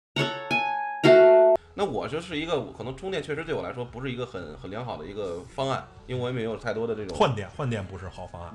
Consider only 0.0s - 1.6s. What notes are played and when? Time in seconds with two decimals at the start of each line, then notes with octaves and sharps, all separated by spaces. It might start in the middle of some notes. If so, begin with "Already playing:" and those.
0.16 A4 C#5 F#5 A#5
0.51 G#5
1.04 A3 F#4 F5 A#5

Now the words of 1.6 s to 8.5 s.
那我就是一个，可能充电确实对我来说不是一个很很良好的一个方案，因为我也没有太多的这种换电换电不是好方案。